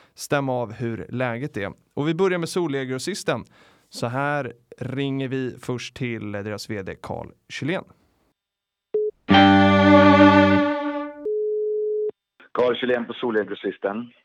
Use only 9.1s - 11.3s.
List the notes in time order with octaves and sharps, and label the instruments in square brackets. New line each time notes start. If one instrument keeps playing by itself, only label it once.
[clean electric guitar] G2 G5 [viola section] D4